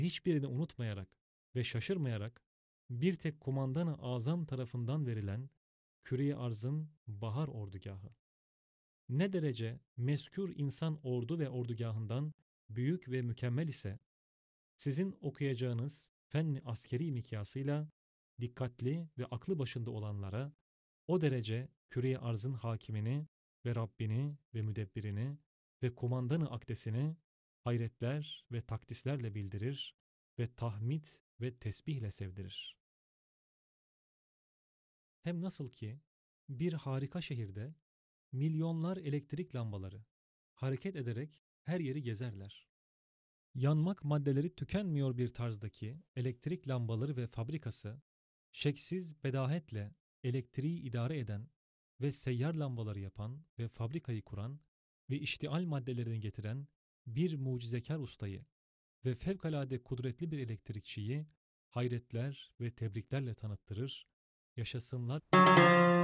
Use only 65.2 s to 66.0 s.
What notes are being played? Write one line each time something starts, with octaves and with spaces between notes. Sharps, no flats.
F#3
F#3
F3